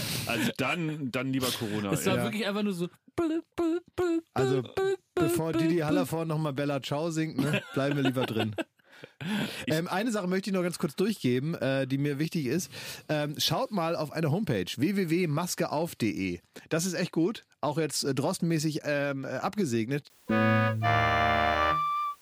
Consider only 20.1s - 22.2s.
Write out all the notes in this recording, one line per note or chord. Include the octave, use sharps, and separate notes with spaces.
A2 B3 C#5
D#2 D5 F5
D6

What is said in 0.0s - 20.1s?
Also dann, dann lieber Corona. Es war ey. wirklich einfach nur so. Also, bevor Didi Hallervorn nochmal Bella Ciao singt, ne, bleiben wir lieber drin. Ähm, eine Sache möchte ich noch ganz kurz durchgeben, äh, die mir wichtig ist. Ähm, schaut mal auf eine Homepage www.maskeauf.de. Das ist echt gut. Auch jetzt äh, drostenmäßig ähm, äh, abgesegnet.